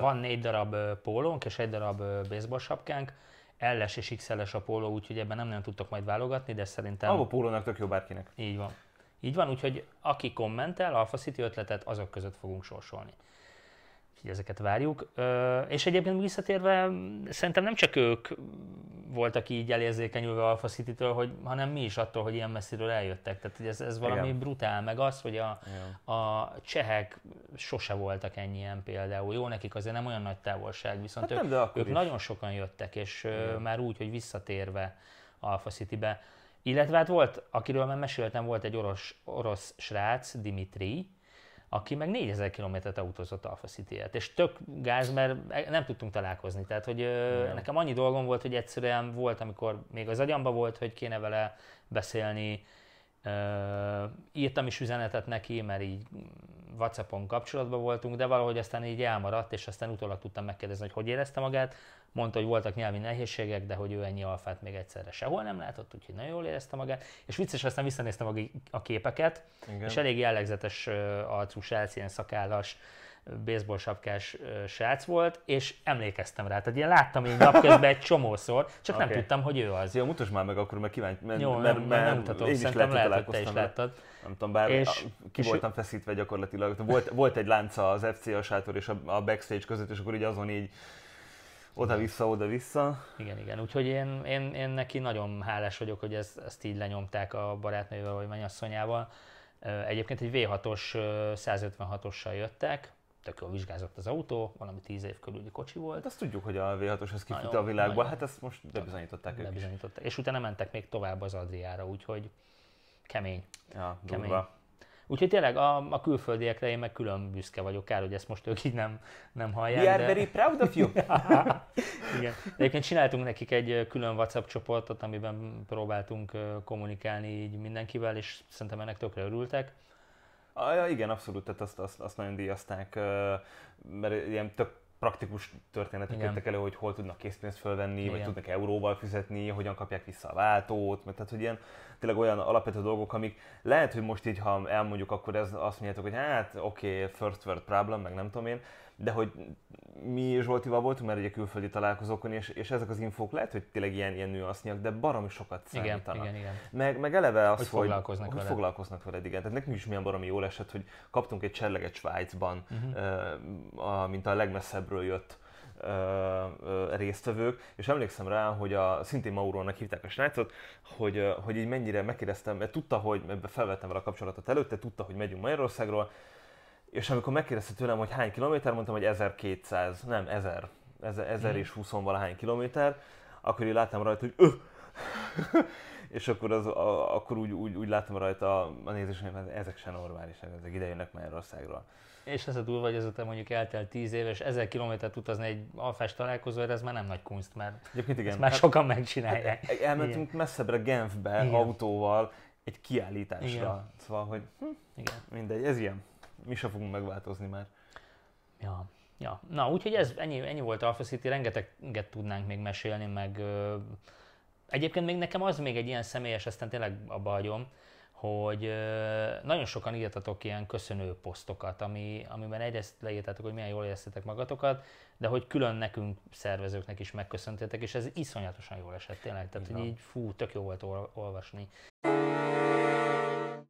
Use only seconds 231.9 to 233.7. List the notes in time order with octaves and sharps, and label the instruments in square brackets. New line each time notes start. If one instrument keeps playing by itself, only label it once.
[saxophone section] D3 A#3 [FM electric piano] E4 G#4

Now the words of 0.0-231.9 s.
Van négy darab pólónk és egy darab baseball sapkánk, ls és XL-es a póló, úgyhogy ebben nem nagyon tudtok majd válogatni, de szerintem... A pólónak tök jó bárkinek. Így van. Így van, úgyhogy aki kommentel, Alpha City ötletet, azok között fogunk sorsolni. Úgyhogy ezeket várjuk. És egyébként visszatérve, szerintem nem csak ők voltak így elérzékenyülve Alpha City-től, hogy, hanem mi is attól, hogy ilyen messziről eljöttek. Tehát hogy ez, ez valami Igen. brutál, meg az, hogy a, a csehek sose voltak ennyien például. Jó, nekik azért nem olyan nagy távolság, viszont hát nem, ők, ők nagyon sokan jöttek, és Igen. már úgy, hogy visszatérve Alpha City-be. Illetve hát volt, akiről már meséltem, volt egy orosz, orosz srác, Dimitri, aki meg 4000 kilométert autózott Alpha city -et. és tök gáz, mert nem tudtunk találkozni. Tehát, hogy mm. nekem annyi dolgom volt, hogy egyszerűen volt, amikor még az agyamba volt, hogy kéne vele beszélni, Uh, írtam is üzenetet neki, mert így Whatsappon kapcsolatban voltunk, de valahogy aztán így elmaradt, és aztán utólag tudtam megkérdezni, hogy hogy érezte magát. Mondta, hogy voltak nyelvi nehézségek, de hogy ő ennyi alfát még egyszerre sehol nem látott, úgyhogy nagyon jól érezte magát. És vicces, aztán visszanéztem a képeket, Igen. és elég jellegzetes arcú ilyen szakállas, baseball sapkás srác volt, és emlékeztem rá. Tehát ilyen láttam így napközben egy csomószor, csak okay. nem tudtam, hogy ő az. Jó, mutasd már meg akkor, mert kíváncsi, mert, Jó, mert, nem, mert, nem mutatom, én szerintem lehet, hogy te is láttad. Nem tudom, bár és, ki és voltam feszítve gyakorlatilag. Volt, volt egy lánca az FCA sátor és a, a backstage között, és akkor így azon így oda-vissza, oda-vissza. Igen, igen. Úgyhogy én, én, én neki nagyon hálás vagyok, hogy ezt, ezt így lenyomták a barátnővel vagy mennyasszonyával. Egyébként egy V6-os 156-ossal jöttek, tök jól vizsgázott az autó, valami 10 év körüli kocsi volt. Azt tudjuk, hogy a V6-os ez kifut a világba, hát ezt most bebizonyították ők bebizonyították. És utána mentek még tovább az Adriára, úgyhogy kemény. Ja, kemény. Durva. Úgyhogy tényleg a, a külföldiekre én meg külön büszke vagyok, kár, hogy ezt most ők így nem, nem hallják. We are de... very proud of you! Igen. De egyébként csináltunk nekik egy külön WhatsApp csoportot, amiben próbáltunk kommunikálni így mindenkivel, és szerintem ennek tökre örültek. Ah, igen, abszolút, tehát azt, azt, azt nagyon díjazták, mert ilyen tök praktikus történetek Igen. jöttek elő, hogy hol tudnak készpénzt fölvenni, Igen. vagy tudnak euróval fizetni, hogyan kapják vissza a váltót, mert tehát, hogy ilyen tényleg olyan alapvető dolgok, amik lehet, hogy most így, ha elmondjuk, akkor ez azt mondjátok, hogy hát oké, okay, first world problem, meg nem tudom én, de hogy mi Zsoltival voltunk már egy külföldi találkozókon, és, és ezek az infók lehet, hogy tényleg ilyen, ilyen nüansznyak, de baromi sokat számítanak. Igen, igen, igen. Meg, meg eleve az, hogy, hogy foglalkoznak hogy, veled. foglalkoznak veled, igen. Tehát nekünk is milyen baromi jól esett, hogy kaptunk egy cserleget Svájcban, uh-huh. uh, mint a legmesszebbről jött résztvevők, és emlékszem rá, hogy a, szintén Maurónak hívták a srácot, hogy, hogy így mennyire megkérdeztem, mert tudta, hogy felvettem vele a kapcsolatot előtte, tudta, hogy megyünk Magyarországról, és amikor megkérdezte tőlem, hogy hány kilométer, mondtam, hogy 1200, nem, 1000, 1000, 1000 és 20 valahány kilométer, akkor így láttam rajta, hogy öh! és akkor, az, a, akkor úgy, úgy, úgy láttam rajta a nézés, hogy ezek se normálisak, ezek ide jönnek Magyarországról. És ez a durva, hogy ezután mondjuk eltelt 10 év, és 1000 kilométert utazni egy alfás találkozóra, ez már nem nagy kunst, mert Egyébként igen. ezt már hát, sokan megcsinálják. E- elmentünk igen. messzebbre Genfbe igen. autóval egy kiállításra. Igen. Szóval, hogy hm, igen. mindegy, ez ilyen mi sem fogunk megváltozni már. Ja, ja. Na, úgyhogy ez ennyi, ennyi volt Alpha City, rengeteget tudnánk még mesélni, meg ö, egyébként még nekem az még egy ilyen személyes, aztán tényleg abba hagyom, hogy nagyon sokan írtatok ilyen köszönő posztokat, ami, amiben egyrészt leírtátok, hogy milyen jól éreztetek magatokat, de hogy külön nekünk szervezőknek is megköszöntétek, és ez iszonyatosan jól esett tényleg. Tehát, hogy így fú, tök jó volt olvasni.